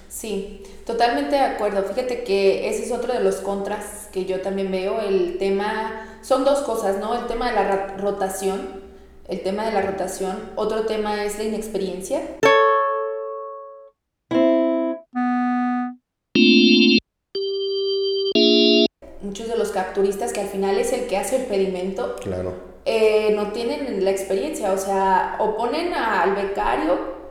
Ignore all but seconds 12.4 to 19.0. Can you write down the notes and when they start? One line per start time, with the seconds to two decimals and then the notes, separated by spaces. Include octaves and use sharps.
12.43 A4 C#5
14.31 C4 E4
15.15 B3
16.35 A3 A#3 C4 D4 F4
17.35 G4
18.35 A#3 D4 F4 G#4 E5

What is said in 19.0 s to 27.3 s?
Muchos de los capturistas, que al final es el que hace el pedimento, Claro. eh, no tienen la experiencia. O sea, o ponen al becario,